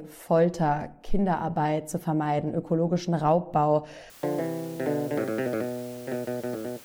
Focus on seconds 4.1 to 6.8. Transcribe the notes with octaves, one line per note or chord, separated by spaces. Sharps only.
D3 F3
C3 E3
C3
B2 D3
D3
A2 C3
A2
C3
B2
A2
B2
C3
B2
B2
B2
A2
B2